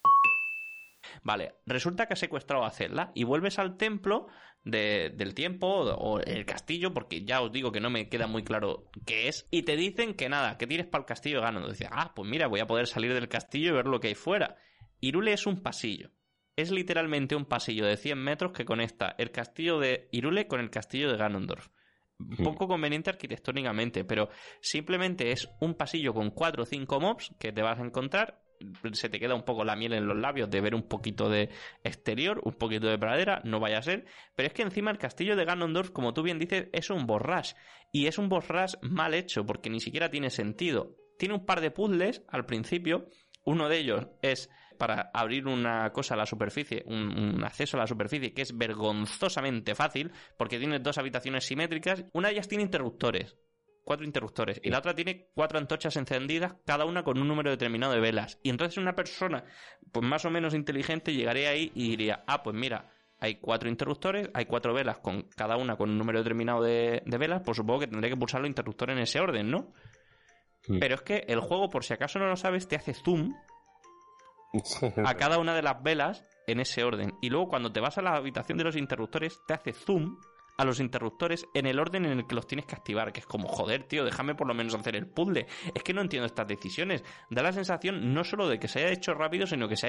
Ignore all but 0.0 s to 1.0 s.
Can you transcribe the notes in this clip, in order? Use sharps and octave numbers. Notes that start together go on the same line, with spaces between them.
C#6
E7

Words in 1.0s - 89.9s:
Vale, resulta que ha secuestrado a hacerla y vuelves al templo de- del tiempo o, o el castillo porque ya os digo que no me queda muy claro qué es y te dicen que nada, que tires para el castillo de Ganondorf. Dices, ah, pues mira, voy a poder salir del castillo y ver lo que hay fuera. Irule es un pasillo. Es literalmente un pasillo de 100 metros que conecta el castillo de Irule con el castillo de Ganondorf. Poco conveniente arquitectónicamente, pero simplemente es un pasillo con 4 o 5 mobs que te vas a encontrar. Se te queda un poco la miel en los labios de ver un poquito de exterior, un poquito de pradera, no vaya a ser. Pero es que encima el castillo de Ganondorf, como tú bien dices, es un boss rush. Y es un boss rush mal hecho, porque ni siquiera tiene sentido. Tiene un par de puzzles al principio. Uno de ellos es para abrir una cosa a la superficie, un, acceso a la superficie que es vergonzosamente fácil, porque tiene dos habitaciones simétricas. Una de ellas tiene interruptores, cuatro interruptores, y la otra tiene cuatro antorchas encendidas, cada una con un número determinado de velas. Y entonces una persona, pues más o menos inteligente, llegaría ahí y diría, ah, pues mira, hay cuatro interruptores, hay cuatro velas, con cada una con un número determinado de, de velas, pues supongo que tendré que pulsar los interruptores en ese orden, ¿no? Sí. Pero es que el juego, por si acaso no lo sabes, te hace zoom a cada una de las velas en ese orden. Y luego cuando te vas a la habitación de los interruptores, te hace zoom a los interruptores en el orden en el que los tienes que activar. Que es como, joder, tío, déjame por lo menos hacer el puzzle. Es que no entiendo estas decisiones. Da la sensación no solo de que se haya hecho rápido, sino que se ha